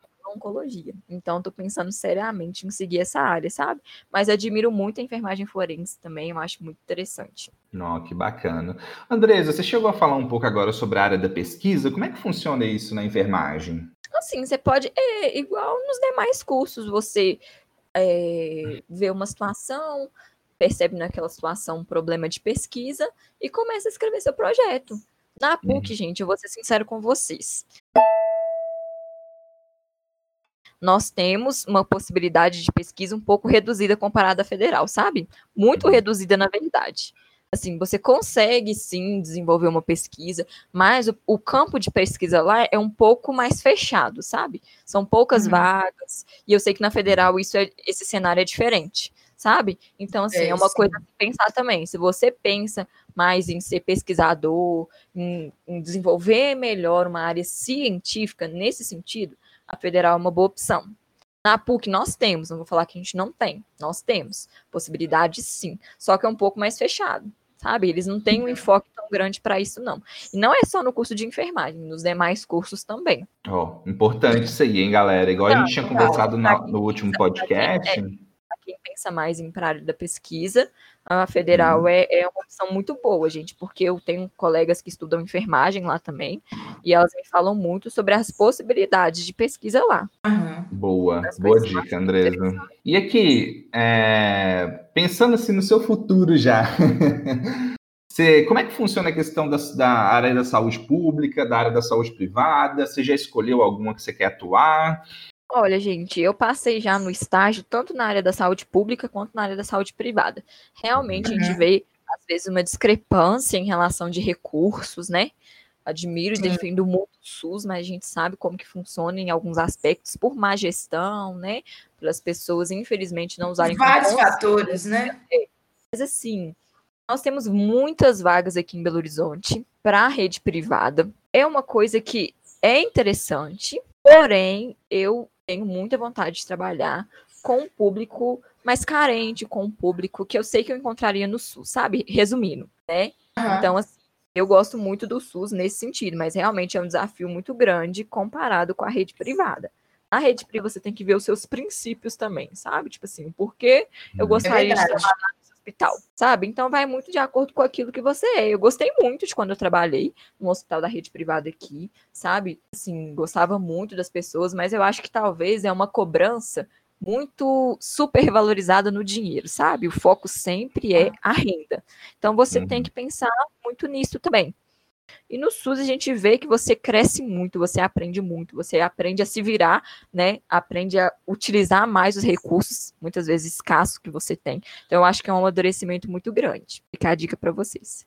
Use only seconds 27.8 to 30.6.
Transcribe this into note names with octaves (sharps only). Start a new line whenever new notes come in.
E5 A5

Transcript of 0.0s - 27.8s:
Oncologia. Então, tô pensando seriamente em seguir essa área, sabe? Mas admiro muito a enfermagem forense também, eu acho muito interessante. Não, que bacana. Andresa, você chegou a falar um pouco agora sobre a área da pesquisa. Como é que funciona isso na enfermagem? Assim, você pode, é igual nos demais cursos, você é, vê uma situação, percebe naquela situação um problema de pesquisa e começa a escrever seu projeto. Na PUC, uhum. gente, eu vou ser sincero com vocês.